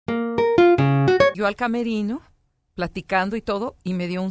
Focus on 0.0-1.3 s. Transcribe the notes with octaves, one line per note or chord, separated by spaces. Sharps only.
A#3
A#4
F4
C#3
F#4
C#5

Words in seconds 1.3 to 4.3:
yo al camerino platicando y todo y me dio un